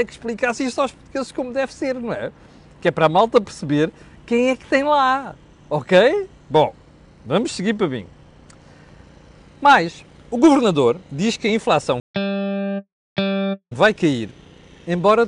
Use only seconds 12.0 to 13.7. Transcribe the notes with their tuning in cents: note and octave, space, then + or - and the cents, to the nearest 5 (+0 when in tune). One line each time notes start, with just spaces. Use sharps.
G3 +15
G3 -5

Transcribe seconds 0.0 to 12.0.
que explicasse isto aos portugueses como deve ser, não é? Que é para a malta perceber quem é que tem lá. Ok? Bom, vamos seguir para mim. Mas o governador diz que a inflação